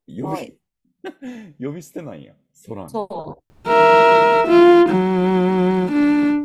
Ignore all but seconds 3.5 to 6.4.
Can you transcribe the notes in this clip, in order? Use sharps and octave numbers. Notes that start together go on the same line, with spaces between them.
A#4 E5
F4
F#3
D4